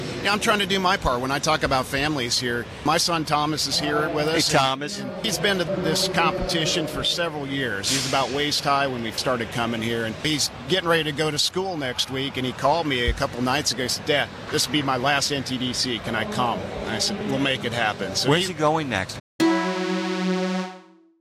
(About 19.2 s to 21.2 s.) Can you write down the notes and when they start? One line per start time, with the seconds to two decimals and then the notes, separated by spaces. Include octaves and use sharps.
19.40 F#3 E4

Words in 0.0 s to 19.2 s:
Yeah, I'm trying to do my part. When I talk about families here, my son Thomas is here with us. Hey, Thomas. He's been to this competition for several years. He's about waist high when we started coming here, and he's getting ready to go to school next week. And he called me a couple nights ago. He said, "Dad, this will be my last NTDC. Can I come?" And I said, "We'll make it happen." So Where's he, going next?